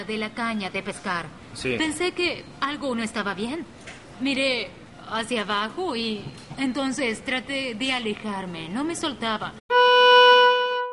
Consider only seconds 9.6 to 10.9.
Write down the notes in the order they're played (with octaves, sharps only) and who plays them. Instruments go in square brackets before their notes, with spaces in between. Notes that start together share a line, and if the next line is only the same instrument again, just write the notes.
[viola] B4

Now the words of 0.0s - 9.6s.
de la caña de pescar. Sí. Pensé que algo no estaba bien. Miré hacia abajo y entonces traté de alejarme. No me soltaba.